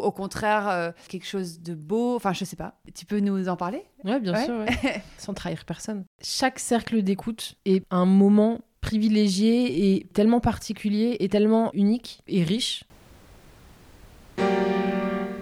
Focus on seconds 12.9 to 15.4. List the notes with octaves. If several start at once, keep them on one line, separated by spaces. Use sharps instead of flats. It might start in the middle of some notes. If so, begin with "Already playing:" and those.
F#3 G3 A#3 G4 D5